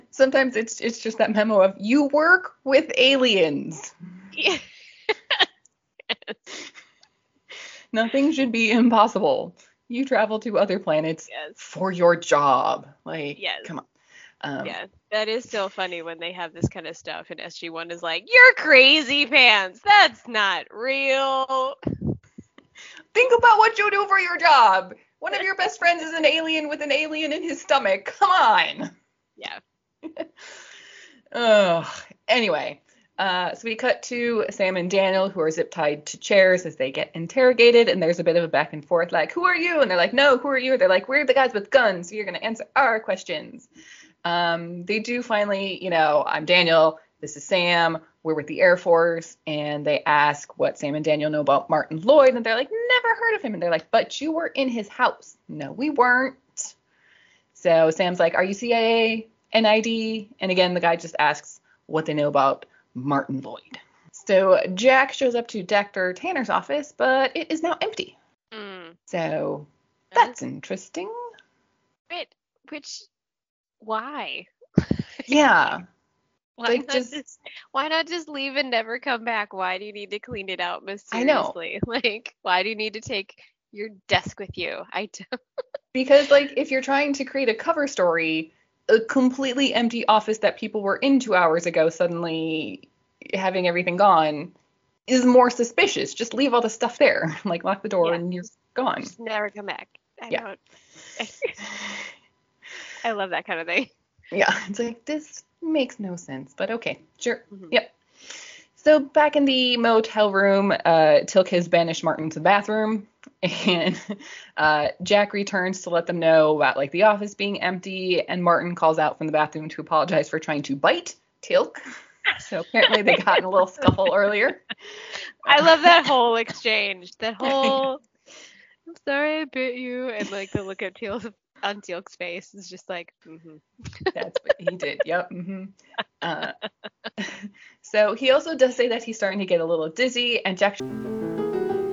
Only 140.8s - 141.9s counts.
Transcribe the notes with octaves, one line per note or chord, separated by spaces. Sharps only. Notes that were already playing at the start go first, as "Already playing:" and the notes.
Already playing: C3
A2
A3
E3
A#3 G#4
G3 F#4
A#2 G4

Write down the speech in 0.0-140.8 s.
sometimes it's it's just that memo of you work with aliens. Yeah. Nothing should be impossible. You travel to other planets Yes. for your job. Like, Yes. come on. Um, Yeah, that is still funny when they have this kind of stuff, and SG1 is like, "You're crazy pants. That's not real." Think about what you do for your job. One of your best friends is an alien with an alien in his stomach. Come on. Yeah. Ugh. Anyway, uh, so we cut to Sam and Daniel, who are zip tied to chairs as they get interrogated, and there's a bit of a back and forth, like, "Who are you?" And they're like, "No, who are you?" They're like, "We're the guys with guns, so you're gonna answer our questions." Um, they do finally, you know, I'm Daniel. This is Sam. We're with the Air Force, and they ask what Sam and Daniel know about Martin Lloyd, and they're like, "Never heard of him." And they're like, "But you were in his house." No, we weren't. So Sam's like, "Are you CIA, NID?" And again, the guy just asks what they know about Martin Lloyd. So Jack shows up to Dr. Tanner's office, but it is now empty. Mm. So that's interesting. Wait, which? Why? Yeah. Why Like, not just- just, why not just leave and never come back? Why do you need to clean it out I know. mysteriously? Like, why do you need to take your desk with you? I don't. Because like if you're trying to create a cover story, a completely empty office that people were in two hours ago suddenly having everything gone is more suspicious. Just leave all the stuff there. Like lock the door Yeah. and you're gone. Just never come back. I Yeah. don't. I love that kind of thing. Yeah, it's like this makes no sense, but okay, sure. Mhm. Yep. So back in the motel room, uh, Teal'c has banished Martin to the bathroom, and uh, Jack returns to let them know about like the office being empty, and Martin calls out from the bathroom to apologize for trying to bite Teal'c. So apparently they got in a little scuffle earlier. I love that whole exchange. That whole I'm sorry I bit you and like the look at Teal on Teal's face is just like hmm That's what he did. Yep. hmm Uh, so he also does say that he's starting to get a little dizzy, and Jack's